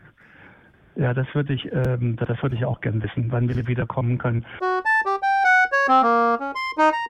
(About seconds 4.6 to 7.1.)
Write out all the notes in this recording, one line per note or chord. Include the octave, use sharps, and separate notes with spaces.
F#4
A5
G4
G5
F#5
C#5
C4
A#3
C#4
C6
D#4
A#5